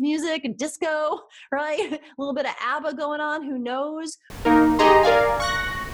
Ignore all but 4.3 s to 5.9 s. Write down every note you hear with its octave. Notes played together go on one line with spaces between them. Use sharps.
A#3 D#4 A#4
D#4 G4 G#4 D#5 A#5 C6
A#4 D5 F5 G#5
C#6 F#6 A#6